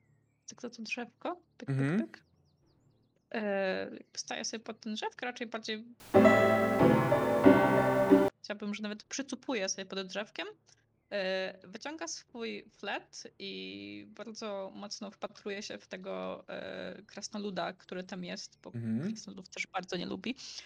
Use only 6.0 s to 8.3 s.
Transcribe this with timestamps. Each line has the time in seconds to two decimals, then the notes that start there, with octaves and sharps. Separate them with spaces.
6.14 A2 G3 C4 D5
6.25 E5
6.79 D2 C3 E3
7.11 D5
7.44 C2 C3 G3 D4
7.77 D5
8.10 G3 D4